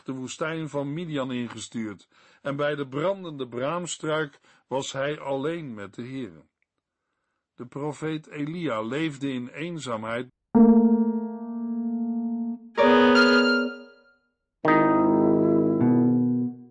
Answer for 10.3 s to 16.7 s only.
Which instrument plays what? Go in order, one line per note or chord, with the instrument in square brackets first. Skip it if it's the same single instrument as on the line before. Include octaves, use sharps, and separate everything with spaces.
[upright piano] A3 A#3
[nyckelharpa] B3 G#4 [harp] A#4 C#5 D5
[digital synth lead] F6
[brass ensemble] G#1 [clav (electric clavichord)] D#3 D#4 [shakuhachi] E4
[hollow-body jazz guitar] B2